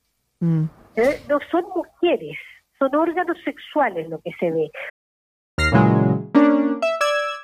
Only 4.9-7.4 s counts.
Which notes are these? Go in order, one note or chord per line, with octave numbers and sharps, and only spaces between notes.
D#2 F6 A#6 C7
A#2 C#3 E3 F#3 G#3
A#3 C#4 D4
E5
D5 E6 G#6